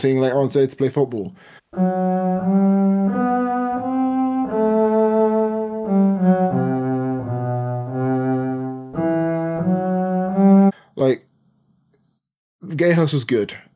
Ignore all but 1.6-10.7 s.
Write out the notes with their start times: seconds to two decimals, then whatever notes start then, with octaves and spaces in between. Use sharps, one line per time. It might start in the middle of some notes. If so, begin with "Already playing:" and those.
1.74 F#3
2.43 G3
3.11 B3
3.80 C4
4.49 A3
5.86 G3
6.20 F#3
6.55 C3
7.24 B2
7.92 C3
8.95 E3
9.64 F#3
10.32 G3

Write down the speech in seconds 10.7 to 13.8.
Like, Gayhurst was good.